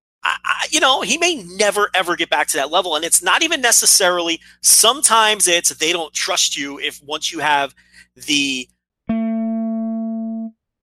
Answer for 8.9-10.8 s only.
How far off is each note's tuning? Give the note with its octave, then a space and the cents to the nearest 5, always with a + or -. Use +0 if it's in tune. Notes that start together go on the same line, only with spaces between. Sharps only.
A3 +35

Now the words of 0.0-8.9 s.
I, you know, he may never ever get back to that level. And it's not even necessarily, sometimes it's they don't trust you if once you have the